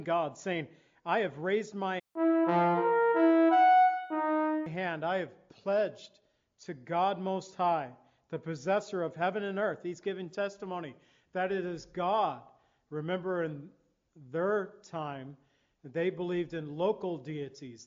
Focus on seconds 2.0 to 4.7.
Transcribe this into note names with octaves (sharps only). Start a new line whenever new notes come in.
E4
F3
A#4
E4
F#5
D#4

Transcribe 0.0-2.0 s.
God, saying, I have raised my